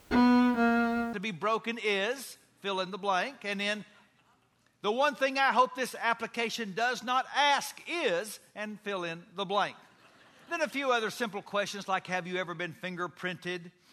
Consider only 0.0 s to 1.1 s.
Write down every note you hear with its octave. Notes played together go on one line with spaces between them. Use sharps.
B3
A#3